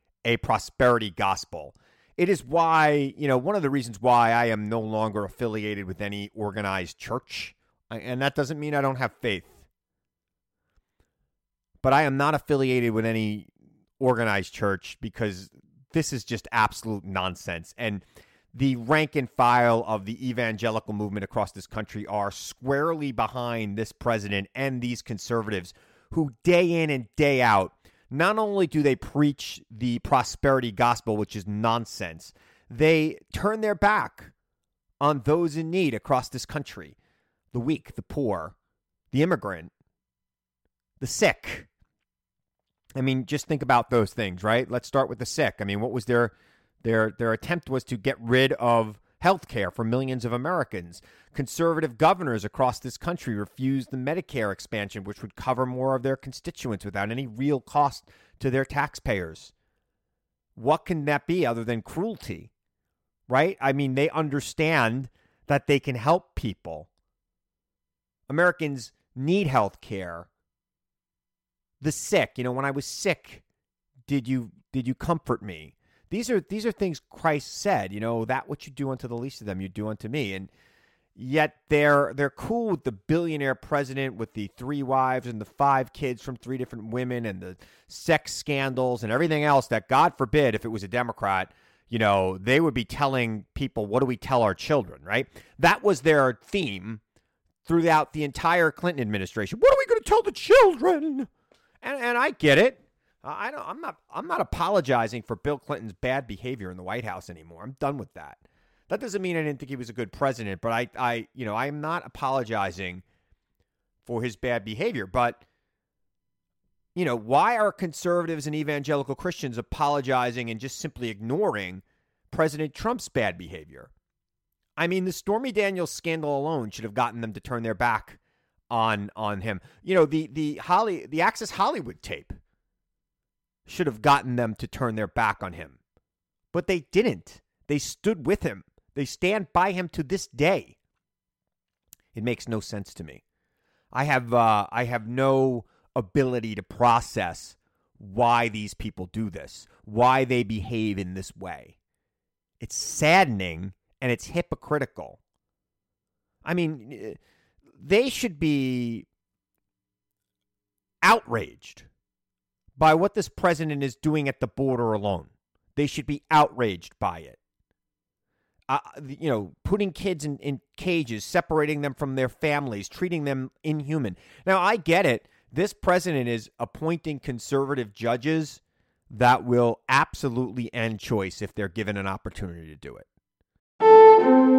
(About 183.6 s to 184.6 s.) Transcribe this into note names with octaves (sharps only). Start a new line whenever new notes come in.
A4
C4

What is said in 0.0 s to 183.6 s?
a prosperity gospel. It is why, you know, one of the reasons why I am no longer affiliated with any organized church. And that doesn't mean I don't have faith. But I am not affiliated with any organized church because this is just absolute nonsense. And the rank and file of the evangelical movement across this country are squarely behind this president and these conservatives who day in and day out, not only do they preach the prosperity gospel, which is nonsense, they turn their back on those in need across this country the weak, the poor, the immigrant, the sick. I mean, just think about those things, right? Let's start with the sick. I mean, what was their their their attempt was to get rid of health care for millions of Americans. Conservative governors across this country refused the Medicare expansion, which would cover more of their constituents without any real cost to their taxpayers. What can that be other than cruelty? Right? I mean, they understand that they can help people. Americans need health care. The sick, you know, when I was sick, did you did you comfort me? These are these are things Christ said, you know, that what you do unto the least of them, you do unto me. And yet they're they're cool with the billionaire president with the three wives and the five kids from three different women and the sex scandals and everything else that God forbid if it was a Democrat, you know, they would be telling people what do we tell our children, right? That was their theme throughout the entire Clinton administration. What are we going to tell the children? And and I get it. I don't. I'm not. I'm not apologizing for Bill Clinton's bad behavior in the White House anymore. I'm done with that. That doesn't mean I didn't think he was a good president, but I, I, you know, I am not apologizing for his bad behavior. But you know, why are conservatives and evangelical Christians apologizing and just simply ignoring President Trump's bad behavior? I mean, the Stormy Daniels scandal alone should have gotten them to turn their back on on him. You know, the the Holly the Access Hollywood tape should have gotten them to turn their back on him. But they didn't. They stood with him. They stand by him to this day. It makes no sense to me. I have uh, I have no ability to process why these people do this, why they behave in this way. It's saddening and it's hypocritical. I mean, they should be outraged by what this president is doing at the border alone. They should be outraged by it. Uh, you know, putting kids in, in cages, separating them from their families, treating them inhuman. Now, I get it. This president is appointing conservative judges that will absolutely end choice if they're given an opportunity to do it.